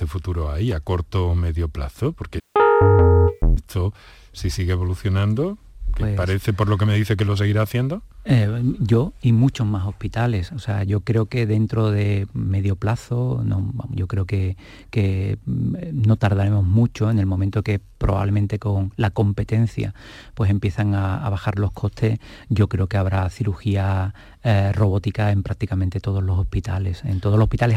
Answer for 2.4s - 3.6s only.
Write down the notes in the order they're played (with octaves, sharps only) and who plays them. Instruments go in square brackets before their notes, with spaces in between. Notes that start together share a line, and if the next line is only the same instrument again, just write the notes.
[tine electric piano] G#4 A#4
[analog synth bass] G2
F2
E1